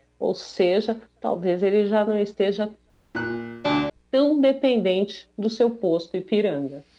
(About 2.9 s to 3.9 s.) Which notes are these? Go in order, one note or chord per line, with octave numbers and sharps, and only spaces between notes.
A#2 F#6
D2 D3 D4